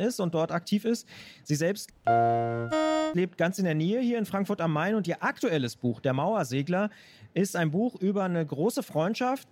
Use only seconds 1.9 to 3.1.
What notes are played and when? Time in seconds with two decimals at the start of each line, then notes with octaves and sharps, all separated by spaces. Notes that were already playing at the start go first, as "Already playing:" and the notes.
2.07 A#2 F5
2.71 D#4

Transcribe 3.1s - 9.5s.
lebt ganz in der Nähe hier in Frankfurt am Main und ihr aktuelles Buch, Der Mauersegler, ist ein Buch über eine große Freundschaft,